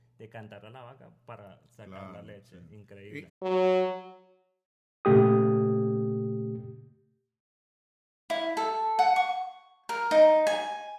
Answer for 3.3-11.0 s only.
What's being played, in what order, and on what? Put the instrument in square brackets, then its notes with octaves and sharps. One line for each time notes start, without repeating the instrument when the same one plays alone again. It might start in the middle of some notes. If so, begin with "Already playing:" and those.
[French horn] F#3
[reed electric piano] A#2 C#3 A3 G4 D#6
[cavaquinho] E4
A4
F#5
C#6
A#4
D#4
G#5